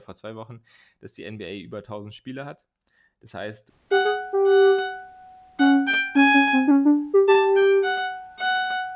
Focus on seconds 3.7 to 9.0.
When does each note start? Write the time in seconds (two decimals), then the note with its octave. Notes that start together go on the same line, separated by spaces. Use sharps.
3.91 G4 F#5
4.05 G#4
4.33 G4
4.47 F#5
5.59 C#4 F#5
5.87 G5
6.15 C#4 G#5
6.34 C#4
6.53 C4
6.68 D4
6.71 C#4
6.85 D4
7.14 G4
7.28 G4 A5
7.56 G5
7.83 F#5
8.40 F#5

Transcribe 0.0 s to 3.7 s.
vor zwei Wochen, dass die NBA über 1000 Spieler hat. Das heißt,